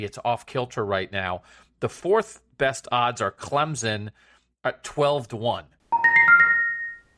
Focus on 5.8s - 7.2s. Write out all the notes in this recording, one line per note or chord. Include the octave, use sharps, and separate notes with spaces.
A#5
A#6
C7
F6
A#6